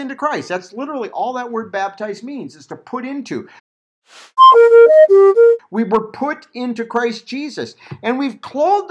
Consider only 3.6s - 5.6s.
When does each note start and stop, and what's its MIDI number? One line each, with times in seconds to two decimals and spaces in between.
4.38 4.51 84
4.54 4.69 70
4.69 4.86 70
4.88 5.04 75
5.09 5.30 67
5.36 5.50 70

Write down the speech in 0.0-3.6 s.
into Christ. That's literally all that word baptized means, is to put into.